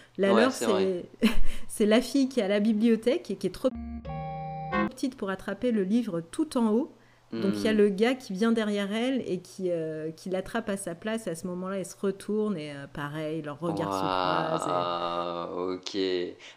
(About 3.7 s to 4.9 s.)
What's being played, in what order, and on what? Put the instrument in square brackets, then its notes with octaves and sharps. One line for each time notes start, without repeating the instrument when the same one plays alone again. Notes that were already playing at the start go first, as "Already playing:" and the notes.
[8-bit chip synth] C#2 A#3
[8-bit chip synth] B1 D#3 G5 [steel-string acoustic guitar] C#5
[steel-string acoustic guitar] F3 G#3 E4 [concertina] F#4 C5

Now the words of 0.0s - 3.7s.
La Ouais, leur, c'est la fille qui est à la bibliothèque et qui est trop